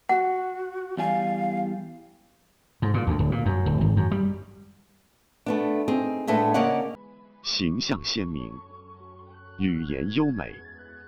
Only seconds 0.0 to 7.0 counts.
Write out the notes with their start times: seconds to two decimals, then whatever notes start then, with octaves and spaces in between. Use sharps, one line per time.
0.09 F#4 F#5
0.97 E2 G3 F5 G#5
2.82 G#2
2.94 A#2
3.07 D2
3.19 D1
3.32 A#2
3.46 F#2
3.66 D1
3.81 G#1
3.97 F#2
4.11 G3
5.46 A3 B3 D4
5.88 C4 D#4 G#4
6.27 A2 G#3 A3 B3 D4
6.54 C#3 A#3 C#4 D5 D#5 F#5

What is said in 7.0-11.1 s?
形象鲜明，语言优美，